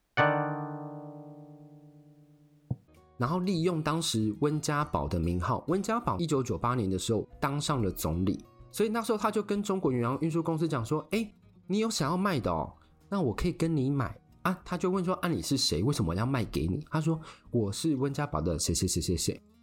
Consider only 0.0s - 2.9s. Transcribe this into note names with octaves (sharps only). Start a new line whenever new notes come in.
D3 D#3 D5 F#5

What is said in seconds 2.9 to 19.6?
然后利用当时温家宝的名号，温家宝一九九八年的时候当上了总理，所以那时候他就跟中国远洋运输公司讲说：“哎，你有想要卖的哦，那我可以跟你买啊，他就问说：“啊，你是谁？为什么要卖给你？”他说：“我是温家宝的谁谁谁谁谁。”